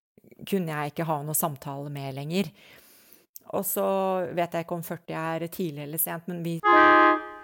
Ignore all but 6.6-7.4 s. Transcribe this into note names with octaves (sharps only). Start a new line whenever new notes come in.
D#4 F4 G4 G#4